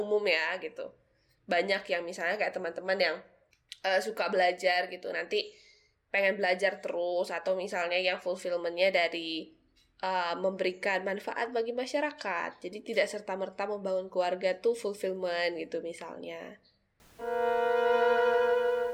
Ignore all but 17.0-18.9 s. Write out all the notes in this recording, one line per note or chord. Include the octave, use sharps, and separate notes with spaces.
A#3 B4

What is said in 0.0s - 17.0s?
umum ya gitu. Banyak yang misalnya kayak teman-teman yang uh, suka belajar gitu nanti pengen belajar terus atau misalnya yang fulfillmentnya dari uh, memberikan manfaat bagi masyarakat. Jadi tidak serta merta membangun keluarga tuh fulfillment gitu misalnya.